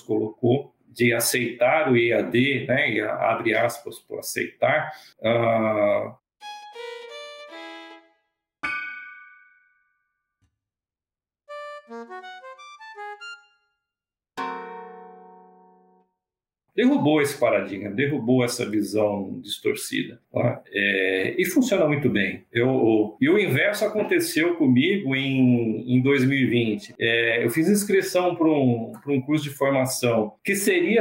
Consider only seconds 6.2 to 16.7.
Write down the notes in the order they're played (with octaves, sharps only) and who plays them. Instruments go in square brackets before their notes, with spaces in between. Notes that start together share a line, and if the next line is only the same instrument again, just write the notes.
[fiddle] G#5
A#4 B4
D5
E4 G#4
[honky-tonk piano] D6 F#6 G6 C#7 D#7
[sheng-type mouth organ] D5
A#3
F#4
F#5
C5
D6
A5
G#4
F6
[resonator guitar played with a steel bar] F#3 A3 C4 F#4 A#4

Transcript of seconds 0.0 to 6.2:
colocou, de aceitar o EAD, né, e abre aspas por aceitar, uh,